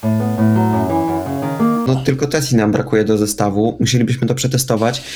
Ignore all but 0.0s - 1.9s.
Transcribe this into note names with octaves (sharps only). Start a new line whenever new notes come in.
A2
B3
A2
F#3
F#2
E3
F#2
C#3
D#3
A#3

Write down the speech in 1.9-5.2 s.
no. tylko Tesli nam brakuje do zestawu. Musielibyśmy to przetestować.